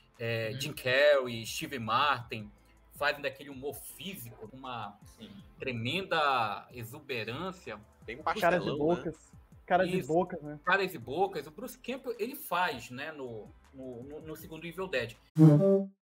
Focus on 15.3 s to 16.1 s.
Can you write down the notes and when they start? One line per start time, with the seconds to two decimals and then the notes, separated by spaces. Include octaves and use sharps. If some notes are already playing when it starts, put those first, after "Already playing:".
15.36 D#3
15.47 D3
15.57 G3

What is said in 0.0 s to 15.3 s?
é, Jim Carrey, Steve Martin, fazem daquele humor físico, uma Sim. tremenda exuberância. Bem pastelão, Caras de né? bocas. Né? Caras de bocas, né? Caras de bocas. O Bruce Campbell, ele faz, né, no, no, no, no segundo Evil Dead.